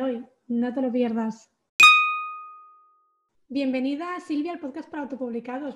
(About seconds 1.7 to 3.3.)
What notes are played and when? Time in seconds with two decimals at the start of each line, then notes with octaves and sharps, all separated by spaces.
1.80 D#6 D#7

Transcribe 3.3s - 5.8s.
Bienvenida Silvia al podcast para autopublicados.